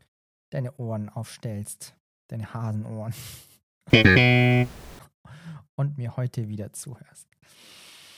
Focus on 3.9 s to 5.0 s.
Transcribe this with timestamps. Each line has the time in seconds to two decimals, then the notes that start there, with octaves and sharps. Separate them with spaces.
3.93 A2
4.05 F#2
4.16 B2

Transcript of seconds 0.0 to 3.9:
deine Ohren aufstellst, deine Hasenohren